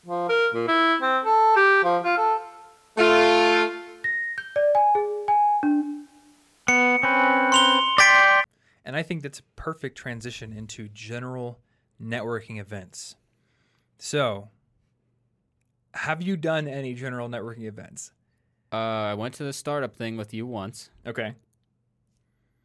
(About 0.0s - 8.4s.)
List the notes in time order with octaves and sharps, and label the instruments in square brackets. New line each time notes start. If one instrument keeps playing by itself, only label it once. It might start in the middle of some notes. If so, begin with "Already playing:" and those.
[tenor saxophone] F3
A#4
A#2
E4
C4
A4
G4
F3
F4
A4
[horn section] A3 F4
[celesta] A#6
G6
D5
G#5
G#4
G#5
D4
[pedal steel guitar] B3 [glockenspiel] C#7
[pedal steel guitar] C4 C#4 B4
[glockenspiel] C6 F7 G7
[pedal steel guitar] D5 G5 C6 [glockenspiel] A6 B6 D7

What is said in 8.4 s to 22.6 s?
And I think that's a perfect transition into general networking events. So, have you done any general networking events? uh, i went to the startup thing with you once Okay.